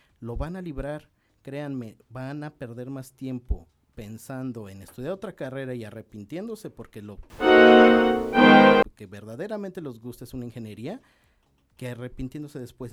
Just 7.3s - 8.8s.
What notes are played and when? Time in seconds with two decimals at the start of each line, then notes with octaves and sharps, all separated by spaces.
7.42 A#3 C4 D#4 F#4 A4 F#5
8.36 D#3 F3 G#3 B3 C5 G5